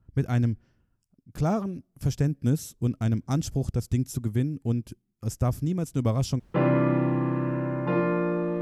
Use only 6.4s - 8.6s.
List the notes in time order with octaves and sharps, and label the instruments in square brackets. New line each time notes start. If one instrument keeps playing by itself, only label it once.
[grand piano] C3 E3 G3 D4 F4
F3 A#3 D4 F4